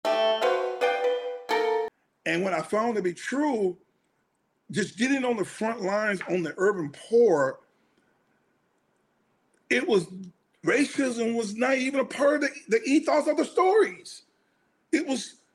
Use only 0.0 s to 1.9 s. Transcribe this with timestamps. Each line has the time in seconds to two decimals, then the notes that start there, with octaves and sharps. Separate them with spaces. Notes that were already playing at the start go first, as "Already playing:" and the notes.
0.05 A3 G4
0.41 F#4 B4 C5 F5
0.81 B4 D5 F5 G5
1.04 B4
1.49 A#3 A4 A#4